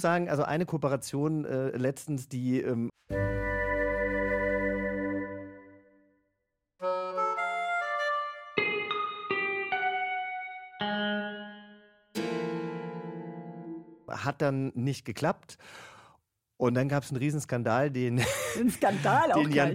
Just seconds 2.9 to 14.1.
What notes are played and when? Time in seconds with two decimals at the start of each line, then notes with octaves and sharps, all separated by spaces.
3.10 G#1 G2 G3 B4 D5
6.81 F#3
7.17 A4
7.37 F5
7.81 D5
7.98 D5
8.58 G#4
8.91 D#6
9.31 G4
9.72 F#5
10.81 G#3
12.15 D2 E3 F3 A#3 E4 A4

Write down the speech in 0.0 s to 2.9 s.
sagen, also eine Kooperation äh, letztens, die ähm,